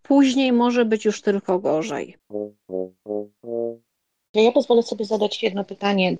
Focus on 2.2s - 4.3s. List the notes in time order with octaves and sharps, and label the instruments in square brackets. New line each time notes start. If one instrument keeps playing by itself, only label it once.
[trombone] G#2
F#2
G#2
A#2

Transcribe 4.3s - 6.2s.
Ja pozwolę sobie zadać jedno jedno pytanie.